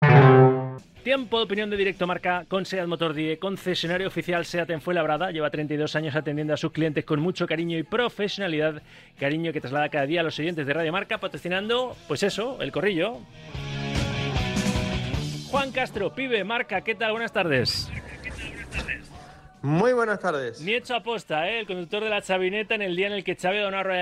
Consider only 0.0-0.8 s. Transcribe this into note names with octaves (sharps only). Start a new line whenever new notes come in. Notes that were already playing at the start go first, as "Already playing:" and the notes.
D3
B2
C#3
C3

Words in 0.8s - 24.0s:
Tiempo de opinión de directo marca con Seat Motor Die, concesionario oficial Seat en Fuenlabrada. Lleva 32 años atendiendo a sus clientes con mucho cariño y profesionalidad. Cariño que traslada cada día a los oyentes de Radio Marca, patrocinando, pues eso, el corrillo. Juan Castro, pibe, marca, ¿qué tal? Buenas tardes. Muy buenas tardes. Ni hecho aposta, ¿eh? el conductor de la chavineta en el día en el que Xavi da una rueda